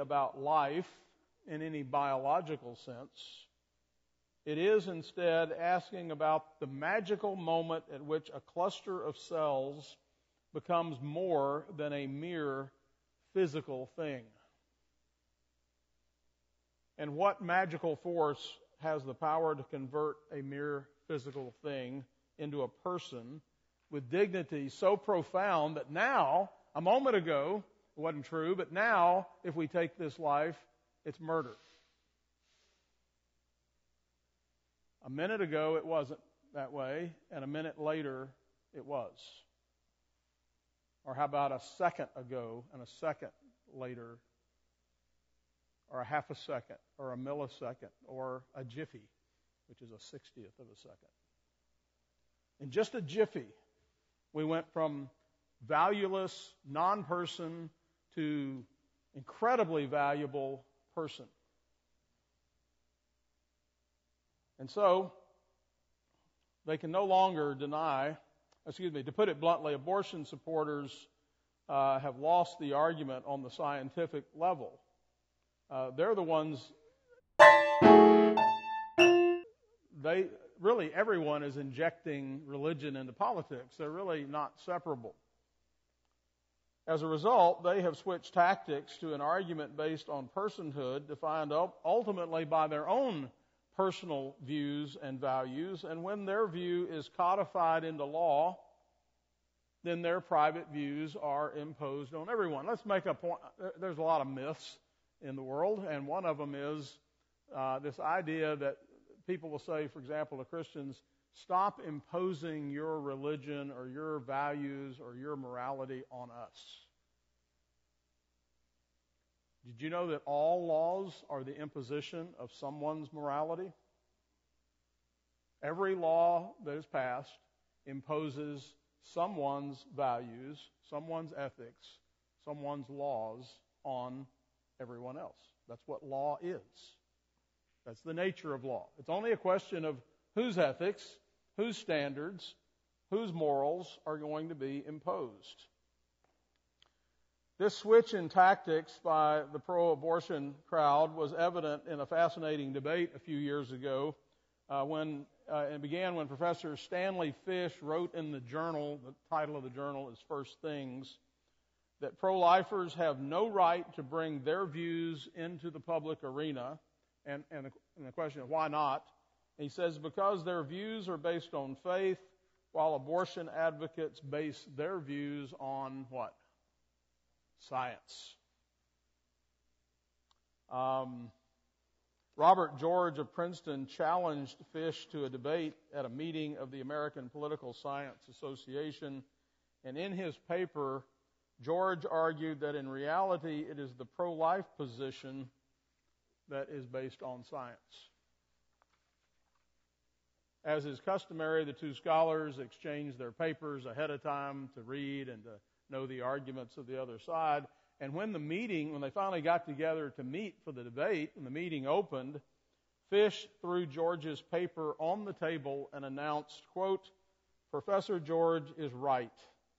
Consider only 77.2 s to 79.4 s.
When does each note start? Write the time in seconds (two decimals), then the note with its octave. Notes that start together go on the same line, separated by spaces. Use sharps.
77.39 D5 A5 C6 G#6 A#6 B6
77.81 F#3 A3 E4 F#4 G#4
78.37 A5
78.98 F4 E7 F7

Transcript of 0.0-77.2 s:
about life in any biological sense. It is instead asking about the magical moment at which a cluster of cells becomes more than a mere physical thing. And what magical force has the power to convert a mere physical thing into a person with dignity so profound that now, a moment ago, it wasn't true, but now, if we take this life, it's murder. A minute ago, it wasn't that way, and a minute later, it was. Or how about a second ago and a second later or a half a second, or a millisecond, or a jiffy, which is a sixtieth of a second. In just a jiffy, we went from valueless non-person to incredibly valuable person. And so, they can no longer deny, excuse me, to put it bluntly, abortion supporters uh, have lost the argument on the scientific level uh, they're the ones,